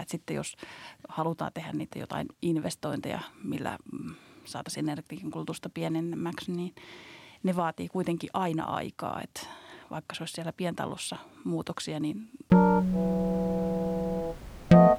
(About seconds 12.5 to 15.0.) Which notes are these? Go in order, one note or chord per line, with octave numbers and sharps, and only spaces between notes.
F#3 D4 A#4
E3
F3 A3 B3 D#5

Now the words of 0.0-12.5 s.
Et sitten jos halutaan tehdä niitä jotain investointeja, millä saataisiin energian kulutusta pienemmäksi, niin ne vaatii kuitenkin aina aikaa. Että vaikka se olisi siellä pientalossa muutoksia, niin